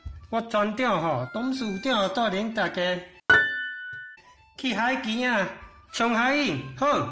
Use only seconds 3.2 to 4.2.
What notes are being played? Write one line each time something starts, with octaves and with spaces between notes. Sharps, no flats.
F#6 A6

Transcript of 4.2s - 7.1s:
去海边啊，冲海印，好，